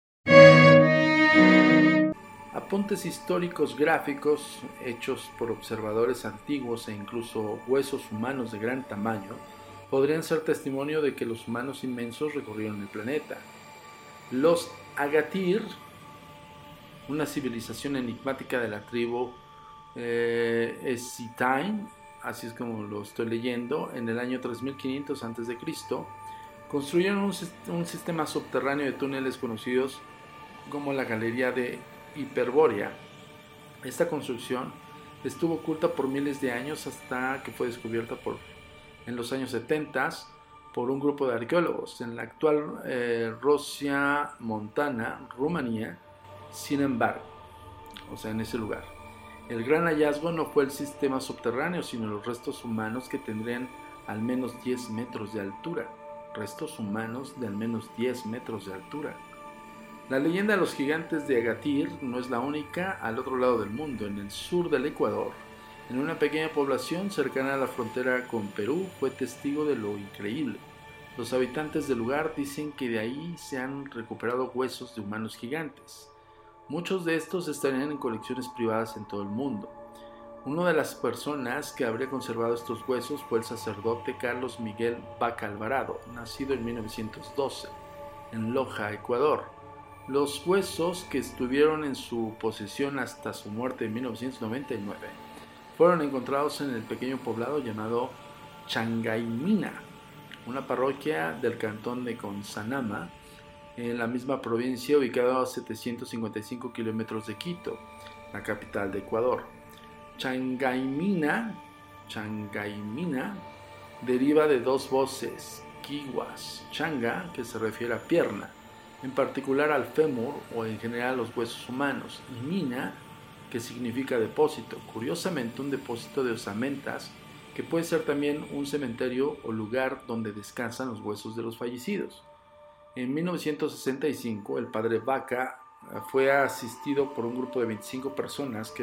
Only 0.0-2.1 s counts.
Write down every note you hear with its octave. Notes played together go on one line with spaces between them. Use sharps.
D#3 B3 C#5
D#4
D#3 F#3 B3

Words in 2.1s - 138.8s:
Apuntes históricos gráficos hechos por observadores antiguos e incluso huesos humanos de gran tamaño podrían ser testimonio de que los humanos inmensos recorrieron el planeta. Los Agatir, una civilización enigmática de la tribu eh, así es como lo estoy leyendo, en el año 3500 a.C., construyeron un, un, sistema subterráneo de túneles conocidos como la Galería de Hiperbórea. Esta construcción estuvo oculta por miles de años hasta que fue descubierta por, en los años 70 por un grupo de arqueólogos en la actual eh, Rusia Montana, Rumanía, sin embargo, o sea, en ese lugar. El gran hallazgo no fue el sistema subterráneo, sino los restos humanos que tendrían al menos 10 metros de altura. Restos humanos de al menos 10 metros de altura. La leyenda de los gigantes de Agatir no es la única al otro lado del mundo, en el sur del Ecuador. En una pequeña población cercana a la frontera con Perú fue testigo de lo increíble. Los habitantes del lugar dicen que de ahí se han recuperado huesos de humanos gigantes. Muchos de estos estarían en colecciones privadas en todo el mundo. Una de las personas que habría conservado estos huesos fue el sacerdote Carlos Miguel Baca Alvarado, nacido en 1912, en Loja, Ecuador. Los huesos que estuvieron en su posesión hasta su muerte en 1999 fueron encontrados en el pequeño poblado llamado Changaimina, una parroquia del cantón de Consanama, en la misma provincia, ubicado a 755 kilómetros de Quito, la capital de Ecuador. Changaimina, Changaimina deriva de dos voces, kiwas, changa, que se refiere a pierna, en particular al fémur o en general los huesos humanos, y mina, que significa depósito, curiosamente un depósito de osamentas, que puede ser también un cementerio o lugar donde descansan los huesos de los fallecidos. En 1965, el padre Vaca eh, fue asistido por un grupo de 25 personas que